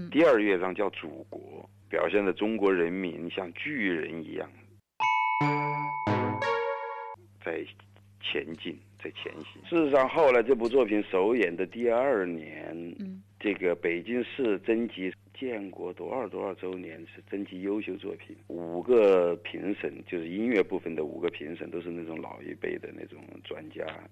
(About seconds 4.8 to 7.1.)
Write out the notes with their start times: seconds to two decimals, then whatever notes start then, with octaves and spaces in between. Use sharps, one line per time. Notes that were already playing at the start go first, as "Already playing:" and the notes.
5.00 A5 B5 C#7
5.41 D3 D7
6.07 G#2 B2
6.42 A#4 C#5